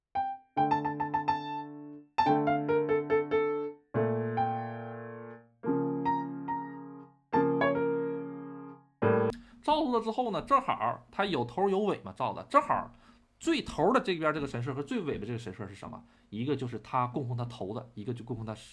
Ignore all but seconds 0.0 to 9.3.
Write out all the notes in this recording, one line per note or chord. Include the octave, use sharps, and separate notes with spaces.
G5
D3 A3 G5
A5
A5
A5
A5
A5
A5
D3 A3 G5
F5
A#4
A4
A4
A4
A#2 A3
G5
C#3 F3 A#3
A#5
A#5
C#3 F3 A#3 A5
C#5
A#4
A2 G3 A#3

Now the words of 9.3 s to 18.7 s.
造了之后呢，正好它有头有尾嘛，造的正好，最头的这边这个神社和最尾的这个神社是什么？一个就是他供奉他头的，一个就供奉他